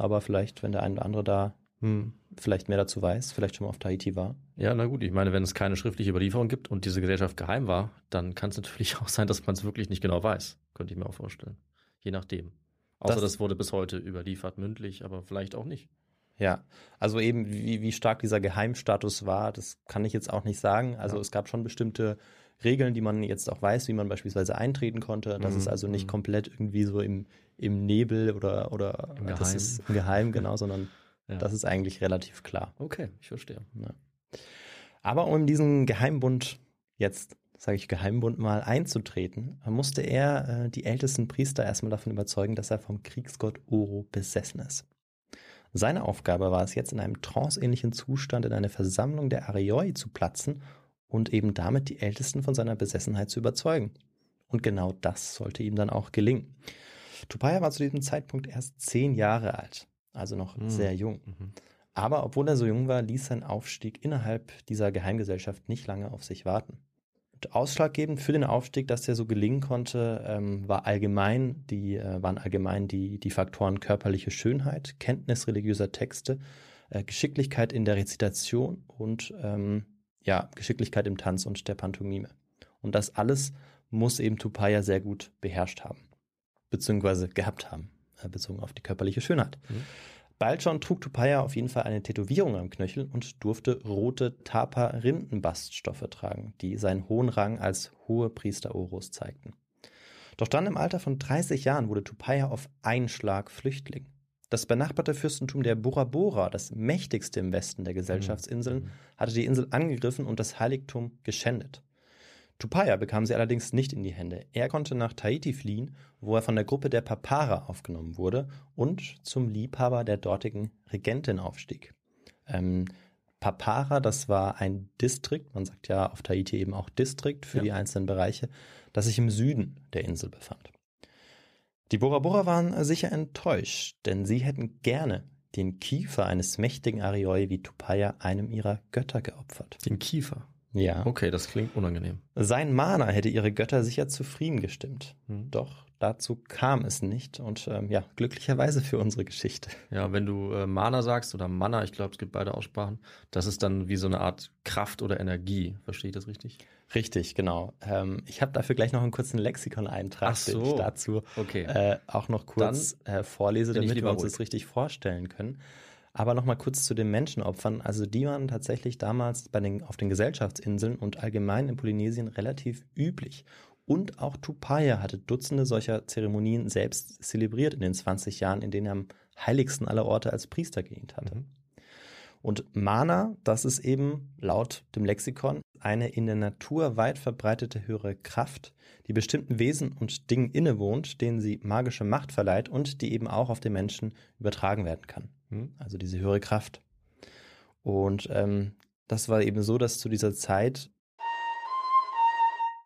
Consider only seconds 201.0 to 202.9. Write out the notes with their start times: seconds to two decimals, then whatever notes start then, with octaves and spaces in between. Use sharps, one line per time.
201.22 A#5
201.69 C6
202.15 A#5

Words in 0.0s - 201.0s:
aber vielleicht, wenn der eine oder andere da Hm. vielleicht mehr dazu weiß, vielleicht schon mal auf Tahiti war. Ja, na gut, ich meine, wenn es keine schriftliche Überlieferung gibt und diese Gesellschaft geheim war, dann kann es natürlich auch sein, dass man es wirklich nicht genau weiß. Könnte ich mir auch vorstellen. Je nachdem. Außer Das- das, wurde bis heute überliefert, mündlich, aber vielleicht auch nicht. Ja, also eben wie, wie stark dieser Geheimstatus war, das kann ich jetzt auch nicht sagen. Also Ja. es gab schon bestimmte Regeln, die man jetzt auch weiß, wie man beispielsweise eintreten konnte. Das Mhm, ist also nicht mhm. komplett irgendwie so im, im Nebel oder, oder Im das Geheim. ist im Geheim, genau, sondern Ja. das ist eigentlich relativ klar. Okay, ich verstehe. Aber um in diesen Geheimbund jetzt, sage ich Geheimbund mal, einzutreten, musste er äh, die ältesten Priester erstmal davon überzeugen, dass er vom Kriegsgott Oro besessen ist. Seine Aufgabe war es jetzt in einem tranceähnlichen Zustand in eine Versammlung der Arioi zu platzen und eben damit die Ältesten von seiner Besessenheit zu überzeugen. Und genau das sollte ihm dann auch gelingen. Tupaya war zu diesem Zeitpunkt erst zehn Jahre alt, also noch Hm. sehr jung. Mhm. Aber obwohl er so jung war, ließ sein Aufstieg innerhalb dieser Geheimgesellschaft nicht lange auf sich warten. Und ausschlaggebend für den Aufstieg, dass der so gelingen konnte, ähm, war allgemein die, äh, waren allgemein die, die Faktoren körperliche Schönheit, Kenntnis religiöser Texte, äh, Geschicklichkeit in der Rezitation und ähm, ja, Geschicklichkeit im Tanz und der Pantomime. Und das alles muss eben Tupaya sehr gut beherrscht haben, beziehungsweise gehabt haben, bezogen auf die körperliche Schönheit. Mhm. Bald schon trug Tupaya auf jeden Fall eine Tätowierung am Knöchel und durfte rote Tapa-Rindenbaststoffe tragen, die seinen hohen Rang als hohe Priester Oros zeigten. Doch dann im Alter von 30 Jahren wurde Tupaya auf einen Schlag Flüchtling. Das benachbarte Fürstentum der Bora Bora, das mächtigste im Westen der Gesellschaftsinseln, Mhm. hatte die Insel angegriffen und das Heiligtum geschändet. Tupaya bekam sie allerdings nicht in die Hände. Er konnte nach Tahiti fliehen, wo er von der Gruppe der Papara aufgenommen wurde und zum Liebhaber der dortigen Regentin aufstieg. Ähm, Papara, das war ein Distrikt, man sagt ja auf Tahiti eben auch Distrikt für Ja. die einzelnen Bereiche, das sich im Süden der Insel befand. Die Bora Bora waren sicher enttäuscht, denn sie hätten gerne den Kiefer eines mächtigen Arioi wie Tupaya einem ihrer Götter geopfert. Den Kiefer. Ja. Okay, das klingt unangenehm. Sein Mana hätte ihre Götter sicher zufrieden gestimmt. Hm. Doch dazu kam es nicht und ähm, ja, glücklicherweise für unsere Geschichte. Ja, wenn du äh, Mana sagst oder Mana, ich glaube, es gibt beide Aussprachen, das ist dann wie so eine Art Kraft oder Energie. Verstehe ich das richtig? Richtig, genau. Ähm, ich habe dafür gleich noch einen kurzen Lexikon-Eintrag, Ach den so. ich dazu Okay. äh, auch noch kurz äh, vorlese, damit wir uns ruhig. das richtig vorstellen können. Aber noch mal kurz zu den Menschenopfern. Also die waren tatsächlich damals bei den, auf den Gesellschaftsinseln und allgemein in Polynesien relativ üblich. Und auch Tupaya hatte Dutzende solcher Zeremonien selbst zelebriert in den 20 Jahren, in denen er am heiligsten aller Orte als Priester gedient hatte. Mhm. Und Mana, das ist eben laut dem Lexikon eine in der Natur weit verbreitete höhere Kraft, die bestimmten Wesen und Dingen innewohnt, denen sie magische Macht verleiht und die eben auch auf den Menschen übertragen werden kann. Hm? Also diese höhere Kraft. Und ähm, das war eben so, dass zu dieser Zeit